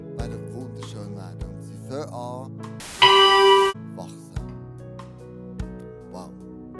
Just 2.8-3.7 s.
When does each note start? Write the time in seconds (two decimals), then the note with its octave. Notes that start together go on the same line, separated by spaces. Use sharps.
3.03 G4 B5